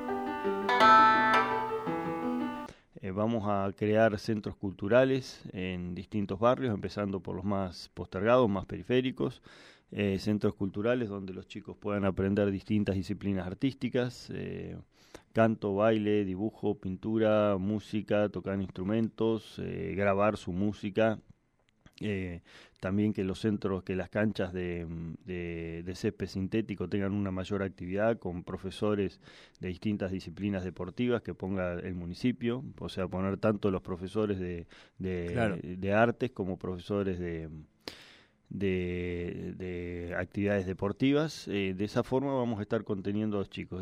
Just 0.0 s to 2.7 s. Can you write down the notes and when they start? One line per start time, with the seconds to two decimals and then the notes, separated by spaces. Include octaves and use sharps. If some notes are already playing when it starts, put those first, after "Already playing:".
Already playing: B3 D4
0.08 G4
0.26 D4
0.44 G3
0.62 G3
0.69 B3
0.80 B2 A3
0.98 D4
1.15 B2
1.33 G3 A4
1.51 A4
1.69 A4
1.87 E3
2.05 E3
2.22 B3
2.40 D4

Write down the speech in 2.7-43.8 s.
Eh, vamos a crear centros culturales en distintos barrios, empezando por los más postergados, más periféricos, eh, centros culturales donde los chicos puedan aprender distintas disciplinas artísticas, canto, baile, dibujo, pintura, música, tocar instrumentos, grabar su música, eh, también que los centros, que las canchas de, de, de, césped sintético tengan una mayor actividad con profesores de distintas disciplinas deportivas que ponga el municipio, o sea, poner tanto los profesores de, de, de artes como profesores de, de, actividades deportivas. Eh, de esa forma vamos a estar conteniendo a los chicos.